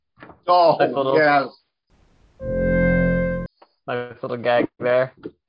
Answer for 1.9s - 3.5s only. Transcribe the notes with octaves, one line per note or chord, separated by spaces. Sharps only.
F1 C5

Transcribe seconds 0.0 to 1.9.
Oh, Nice little- yes.